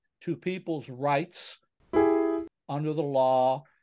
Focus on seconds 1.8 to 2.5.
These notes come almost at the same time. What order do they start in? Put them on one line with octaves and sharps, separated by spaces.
E4 G#4 G4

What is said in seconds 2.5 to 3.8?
under the law